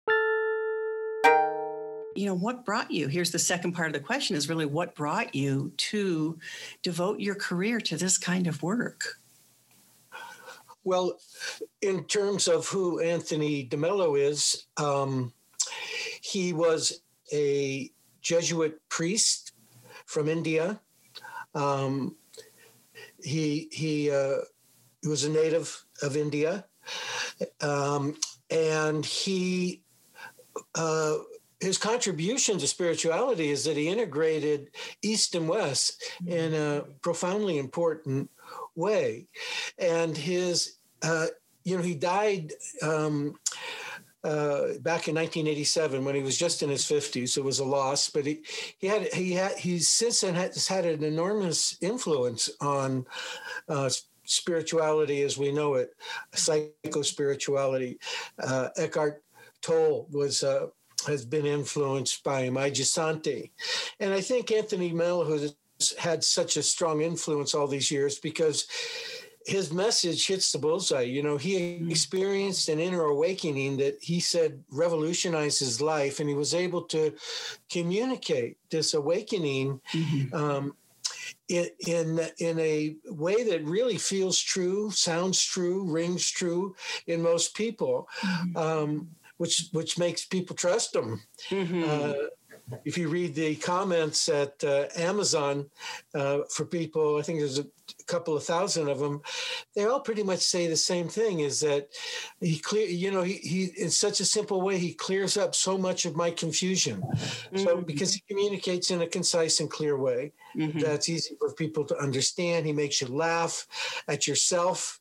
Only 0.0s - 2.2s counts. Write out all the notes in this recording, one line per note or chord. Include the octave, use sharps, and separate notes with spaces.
A4 F6 A6
D#3 A#4 G5